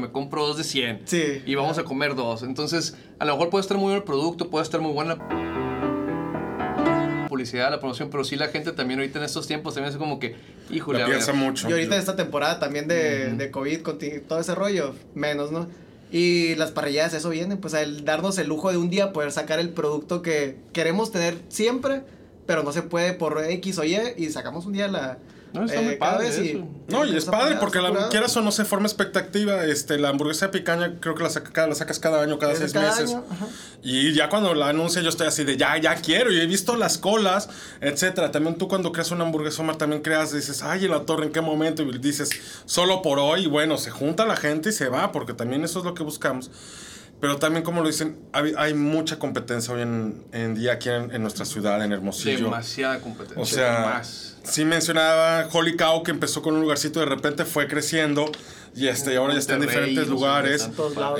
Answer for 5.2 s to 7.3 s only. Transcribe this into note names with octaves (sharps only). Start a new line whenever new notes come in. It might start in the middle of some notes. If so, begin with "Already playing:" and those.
Already playing: E1
E2
C3
C3 D4
E3
E1
D2
D4
D3 E4